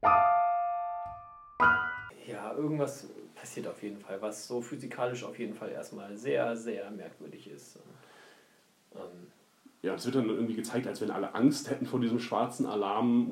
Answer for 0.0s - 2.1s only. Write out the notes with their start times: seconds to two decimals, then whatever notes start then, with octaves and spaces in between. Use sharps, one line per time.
0.03 E5 F5 A5 D6 D#6
1.60 B5 D#6 F6 F#6